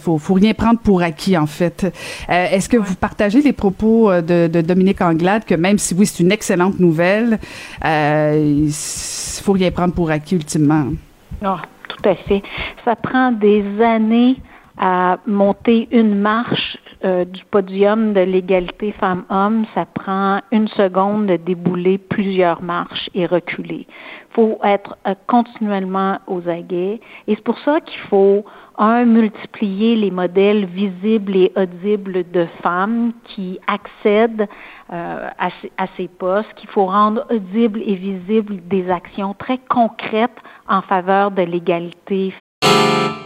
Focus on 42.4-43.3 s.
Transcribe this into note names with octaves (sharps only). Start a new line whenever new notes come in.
D3 F3 G3 A3 G#4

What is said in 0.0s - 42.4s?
faut faut rien prendre pour acquis en fait. Est-ce que vous partagez les propos de, de Dominique Anglade que même si oui, c'est une excellente nouvelle, euh, il faut rien prendre pour acquis ultimement. Oh, tout à fait. Ça prend des années à monter une marche euh, du podium de l'égalité femmes-hommes, ça prend une seconde de débouler plusieurs marches et reculer. Faut être euh, continuellement aux aguets et c'est pour ça qu'il faut un, multiplier les modèles visibles et audibles de femmes qui accèdent euh, à, à, ces postes, qu'il faut rendre audibles et visibles des actions très concrètes en faveur de l'égalité